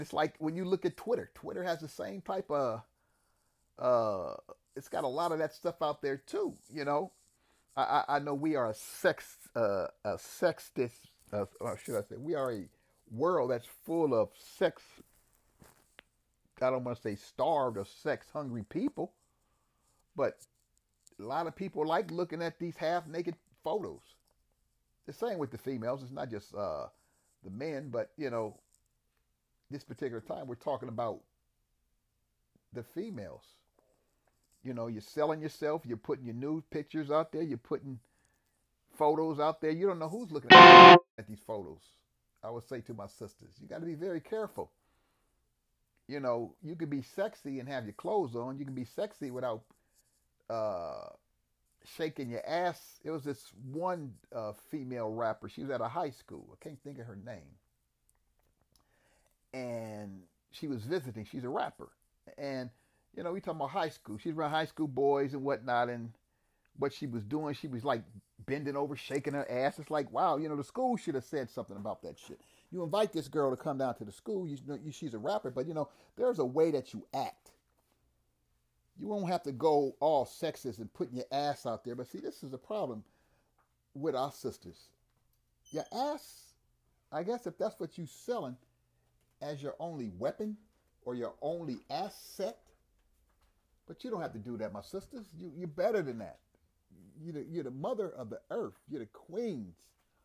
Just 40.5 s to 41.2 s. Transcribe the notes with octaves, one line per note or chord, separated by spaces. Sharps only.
F4 F#4 C5